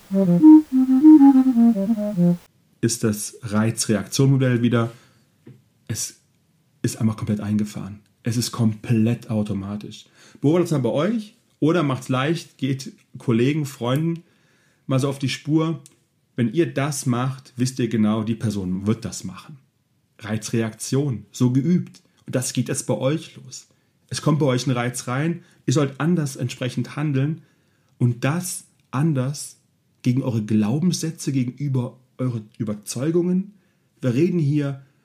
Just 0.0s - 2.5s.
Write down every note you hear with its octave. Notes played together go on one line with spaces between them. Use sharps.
G3
F3
D#4
C4
C4
D#4
C#4
C4
C4
A#3
G3
A#3
G#3
F3